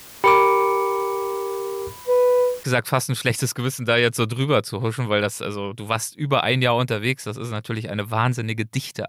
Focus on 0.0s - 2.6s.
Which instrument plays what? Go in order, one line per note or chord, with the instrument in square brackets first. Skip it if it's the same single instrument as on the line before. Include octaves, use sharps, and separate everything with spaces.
[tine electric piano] G4 A#4 D6 [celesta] B5 C#7
[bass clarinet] B4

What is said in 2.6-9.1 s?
gesagt fast ein schlechtes Gewissen, da jetzt so drüber zu huschen, weil das, also du warst über ein Jahr unterwegs. Das ist natürlich eine wahnsinnige Dichte